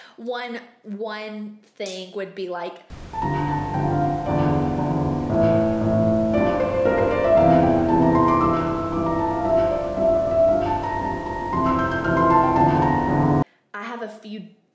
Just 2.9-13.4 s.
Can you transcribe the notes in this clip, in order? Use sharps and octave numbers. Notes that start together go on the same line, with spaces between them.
A5
G2 D3 F3 A#5
A5
G2 D3 F3 G5
F5
E2 D3 F3 D5
E2 D3 F3
A2 E3
A2 E3
G2 F3 D5
C5
G2 F3 A#4
C5
D5
E5
E2 C3 E3 F5
G5
E2 C3 E3 A5
A#5
C6
D6
G2 E3 E6
E6
G2 E3 D6
A#5
A5
F5
G2 F3 E5
D5
G2 F3 E5
D5
E5
G2 F3 F5
A5
A#5
G2 F3 A5
A#5
F2 C3 E3 C6
E6
G6
G6
F2 C3 E3 F6
C6
A5
G5
E2 D3 F3 A5
A#5
E2 D3 F3